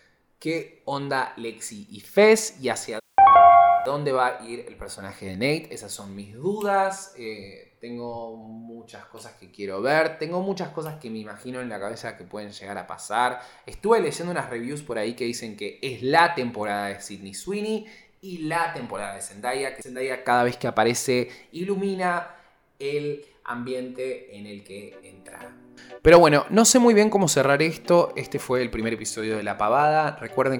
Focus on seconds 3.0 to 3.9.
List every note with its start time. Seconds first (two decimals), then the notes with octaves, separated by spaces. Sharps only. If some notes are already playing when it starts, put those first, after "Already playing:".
3.18 G5
3.27 C#6
3.36 F5